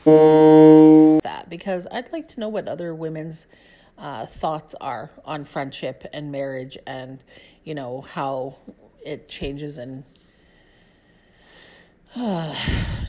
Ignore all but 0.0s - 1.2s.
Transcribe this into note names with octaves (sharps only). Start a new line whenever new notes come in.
D#3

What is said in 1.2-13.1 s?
that because I'd like to know what other women's uh, thoughts are on friendship and marriage and, you know, how it changes and uh,